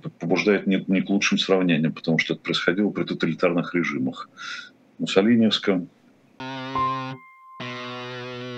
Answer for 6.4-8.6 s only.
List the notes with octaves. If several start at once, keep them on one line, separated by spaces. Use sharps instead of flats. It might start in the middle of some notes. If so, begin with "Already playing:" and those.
Already playing: C3
C6
B2